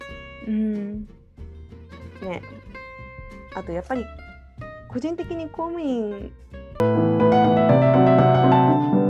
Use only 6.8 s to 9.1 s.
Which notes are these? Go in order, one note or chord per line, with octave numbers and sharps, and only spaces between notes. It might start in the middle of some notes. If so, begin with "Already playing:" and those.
Already playing: A2 B4
E3 B3
A2 B4
F#5
E3 B3 F#5
E5
C3 D5
E5
F#3 C4 F#5
E5
C3 F#5
F#5
F#3 C4
A5
D3
G3 B3